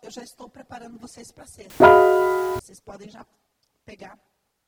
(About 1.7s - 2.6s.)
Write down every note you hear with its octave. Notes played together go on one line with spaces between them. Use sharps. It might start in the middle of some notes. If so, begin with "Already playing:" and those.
F#4 G#4 D#5 F5 B5 F6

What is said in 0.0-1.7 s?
Eu já estou preparando vocês para ser.